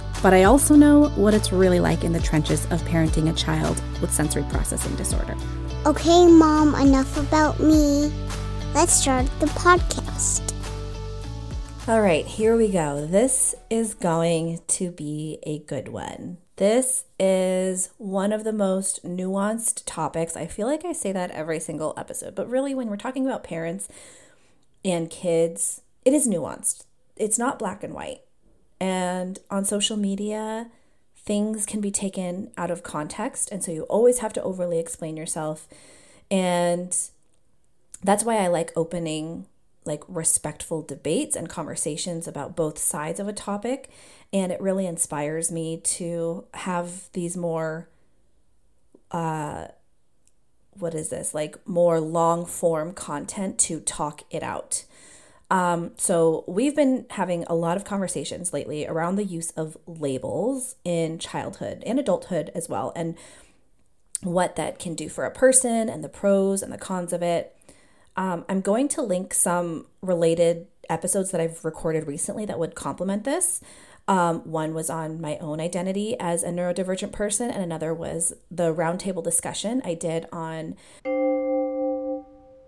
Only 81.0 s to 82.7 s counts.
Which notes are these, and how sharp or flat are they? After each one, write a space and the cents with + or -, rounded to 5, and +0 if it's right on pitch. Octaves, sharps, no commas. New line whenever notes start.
D4 +0 C5 +0 G5 -10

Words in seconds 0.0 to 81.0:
but I also know what it's really like in the trenches of parenting a child with sensory processing disorder. Okay, Mom, enough about me. Let's start the podcast. All right, here we go. This is going to be a good one. This is one of the most nuanced topics. I feel like I say that every single episode, but really, when we're talking about parents and kids, it is nuanced. It's not black and white. And on social media, things can be taken out of context. And so you always have to overly explain yourself. And that's why I like opening like respectful debates and conversations about both sides of a topic. And it really inspires me to have these more, uh, what is this, like more long form content to talk it out. Um, so, we've been having a lot of conversations lately around the use of labels in childhood and adulthood as well, and what that can do for a person, and the pros and the cons of it. Um, I'm going to link some related episodes that I've recorded recently that would complement this. Um, one was on my own identity as a neurodivergent person, and another was the roundtable discussion I did on